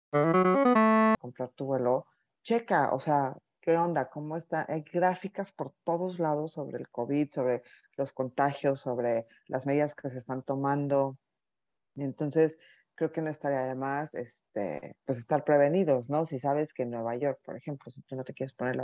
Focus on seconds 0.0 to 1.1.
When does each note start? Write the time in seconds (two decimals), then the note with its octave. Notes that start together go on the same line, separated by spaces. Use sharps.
0.14 D3
0.24 E3
0.33 F#3
0.44 F#3
0.55 C#4
0.65 B3
0.75 A3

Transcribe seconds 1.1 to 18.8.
comprar tu vuelo. Checa, o sea, ¿Qué onda? ¿Cómo está? Hay gráficas por todos lados sobre el COVID, sobre los contagios, sobre las medidas que se están tomando. Entonces, creo que no estaría de más este, pues estar prevenidos, ¿no? Si sabes que en Nueva York, por ejemplo, si tú no te quieres poner la